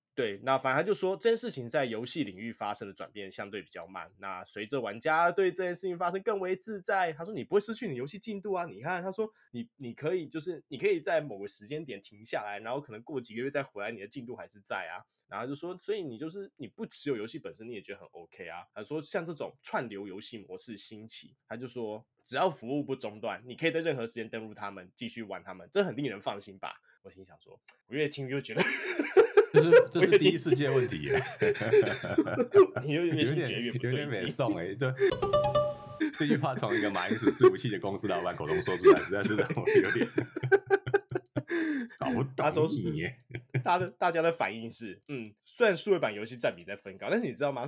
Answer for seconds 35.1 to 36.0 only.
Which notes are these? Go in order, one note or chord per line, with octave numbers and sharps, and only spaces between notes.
B4
G4
D5
G#5
D5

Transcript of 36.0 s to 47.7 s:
这句话从一个马铃薯伺服器的公司老板口中说出来，实在是让我有点。搞不懂他说是你，大的大家的反应是，嗯，虽然数位版游戏占比在分高，但是你知道吗？